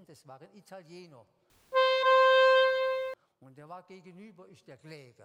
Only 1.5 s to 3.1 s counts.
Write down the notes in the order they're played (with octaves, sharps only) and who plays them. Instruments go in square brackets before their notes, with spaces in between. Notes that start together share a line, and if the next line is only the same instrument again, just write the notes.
[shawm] C5
C5